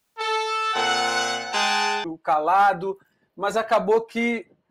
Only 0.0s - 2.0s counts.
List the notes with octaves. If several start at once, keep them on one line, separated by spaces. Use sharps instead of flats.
A4
A#2 C4 F#5
G#3 G#4 F#5 G5 A5